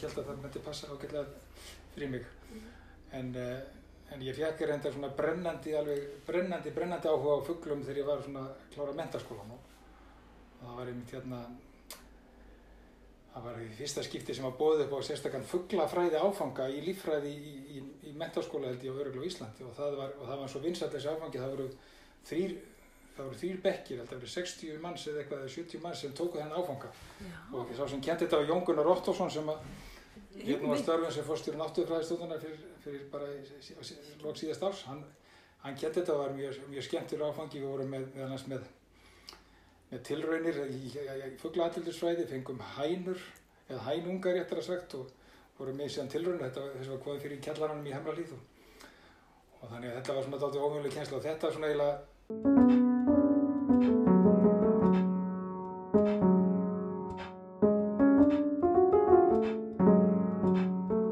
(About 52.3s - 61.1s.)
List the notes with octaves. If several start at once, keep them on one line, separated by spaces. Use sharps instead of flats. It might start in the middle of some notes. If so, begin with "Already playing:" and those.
Already playing: A3
C#4
B3
D4
C#4
B3
A3
F#3
G#3
G#3
A3
F#3
G#3
F#3
G#3
C#4
D4
F4
F#4
G#4
F#4
F4
A3
F#3
G#3
F#3
A3